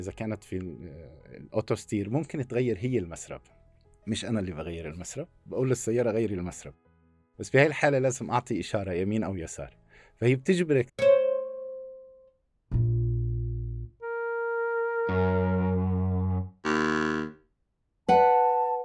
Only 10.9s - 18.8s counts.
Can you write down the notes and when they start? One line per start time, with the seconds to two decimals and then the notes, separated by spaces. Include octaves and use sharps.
10.99 C5 C#5
12.72 A#1 F4
14.03 A#4
15.09 F#2
16.65 D#2
18.09 B4 F#5 A5